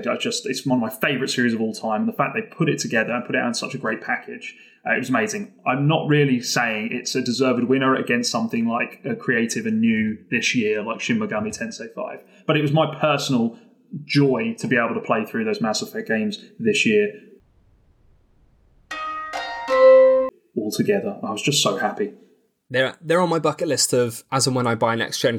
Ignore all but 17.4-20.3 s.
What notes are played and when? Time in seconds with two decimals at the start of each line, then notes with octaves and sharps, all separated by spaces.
18.91 D#4
19.33 F5 G5 A#5
19.68 C4 C5 B5